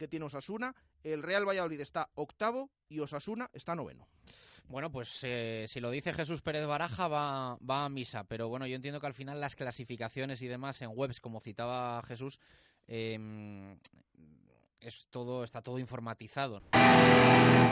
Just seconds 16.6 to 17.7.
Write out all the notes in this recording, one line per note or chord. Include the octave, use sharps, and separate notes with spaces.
B2 E3 G#3 A3 G4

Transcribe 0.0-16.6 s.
que tiene Osasuna, el Real Valladolid está octavo y Osasuna está noveno. Bueno, pues eh, si lo dice Jesús Pérez Baraja va, va a misa, pero bueno, yo entiendo que al final las clasificaciones y demás en webs, como citaba Jesús, eh, es todo, está todo informatizado,